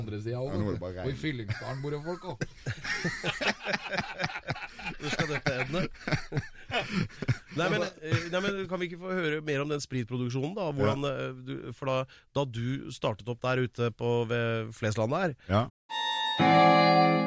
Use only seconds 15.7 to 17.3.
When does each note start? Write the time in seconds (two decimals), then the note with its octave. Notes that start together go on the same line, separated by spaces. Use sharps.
15.91 A5 A#5
16.39 E3 G#3 C4 G#4 D5 F#5